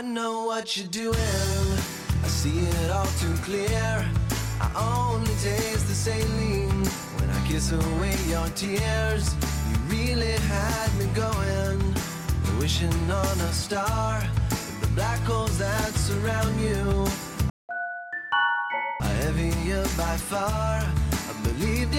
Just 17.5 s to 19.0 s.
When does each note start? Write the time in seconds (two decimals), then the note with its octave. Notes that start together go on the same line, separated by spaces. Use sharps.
17.69 F5 F#6
18.13 A6
18.32 G#5 A#5 C#6 F6 F#6 F#7
18.70 C#5 A5 A#5 B6 C#7